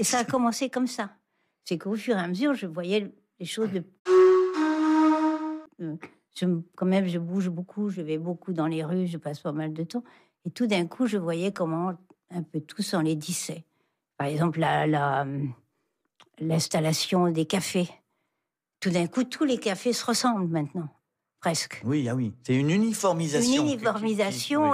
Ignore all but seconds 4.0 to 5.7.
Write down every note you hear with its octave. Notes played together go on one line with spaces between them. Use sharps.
F#4
D#4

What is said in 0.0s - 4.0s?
ça a commencé comme ça. C'est qu'au fur et à mesure, je voyais les choses. De,